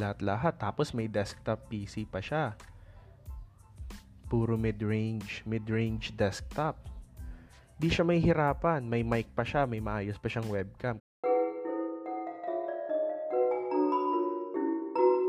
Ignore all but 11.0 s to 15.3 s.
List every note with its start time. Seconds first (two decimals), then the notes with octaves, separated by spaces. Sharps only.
11.24 E4 G#4 B4 F#5
11.65 E4 A4 C5
12.06 E4 A4 C5 F#5
12.27 F5
12.44 F5
12.47 F4 G#4 C#5 E5
12.68 D5
12.89 D#4 G#4 C#5 D#5
13.09 F5
13.30 D#4 F#4 B4 F#5
13.51 G#5
13.71 D4 F#4 A4 C#5 A#5
13.92 B5
14.13 F4 A#4 C#5
14.54 C#4 E4 G4
14.95 F#4 B4 A#5